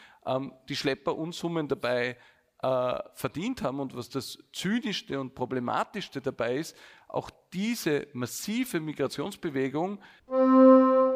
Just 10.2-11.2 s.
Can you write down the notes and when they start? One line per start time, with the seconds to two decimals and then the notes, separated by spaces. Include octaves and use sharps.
10.30 C4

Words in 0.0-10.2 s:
ähm, die Schlepperunsummen dabei äh, verdient haben und was das Zynischste und Problematischste dabei ist, auch diese massive Migrationsbewegung